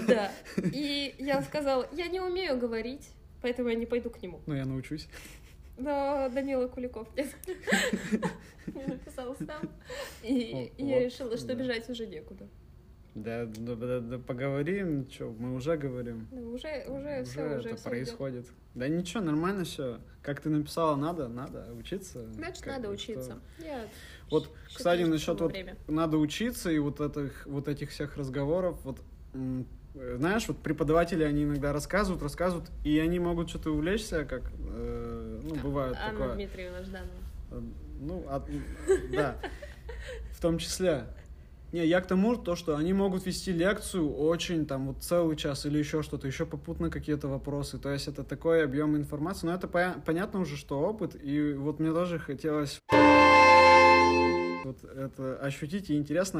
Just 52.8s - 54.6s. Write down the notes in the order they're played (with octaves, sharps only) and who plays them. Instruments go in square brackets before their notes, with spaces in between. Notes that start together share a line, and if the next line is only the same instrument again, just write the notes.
[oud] F2 G#3 D4 [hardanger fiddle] C5 [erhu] A5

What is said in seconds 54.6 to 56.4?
вот это ощутить, и интересно.